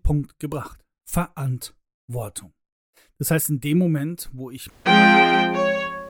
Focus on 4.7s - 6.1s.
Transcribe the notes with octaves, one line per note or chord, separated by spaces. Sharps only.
F3 G#3 C4 G5
C#5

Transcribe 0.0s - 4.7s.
Punkt gebracht. Verantwortung. Das heißt, in dem Moment, wo ich